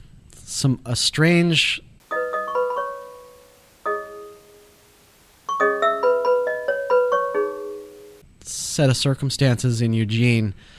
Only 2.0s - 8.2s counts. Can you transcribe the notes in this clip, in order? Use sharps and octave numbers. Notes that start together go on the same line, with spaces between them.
E4 B4 D#5 D#6
D#5 D#6
C#6
B4 B5
B5
C#5 C#6
E4 G#4 C#5 D#5 D#6
C#6
C#4 G#4 C#5 D#5 D#6
E5 E6
B4 B5
B4 B5
D#5
C#5
B4 B5
C#5 C#6
D#4 G#4 C#5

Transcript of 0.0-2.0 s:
some a strange